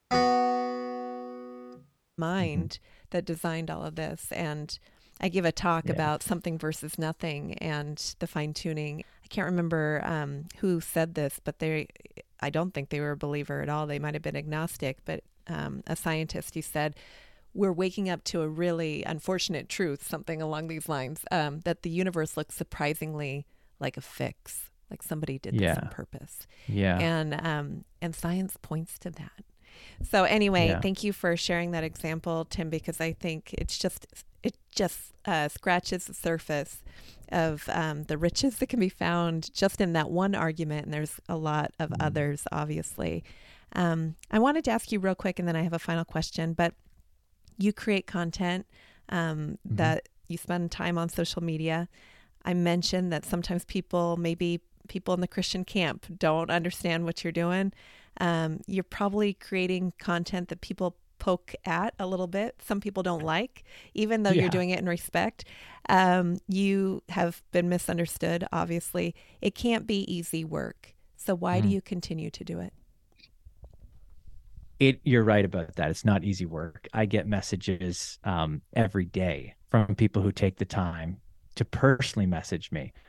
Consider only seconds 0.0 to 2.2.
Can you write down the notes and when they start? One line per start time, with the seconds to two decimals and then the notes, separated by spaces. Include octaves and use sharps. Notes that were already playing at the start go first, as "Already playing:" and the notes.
0.11 B3 F#4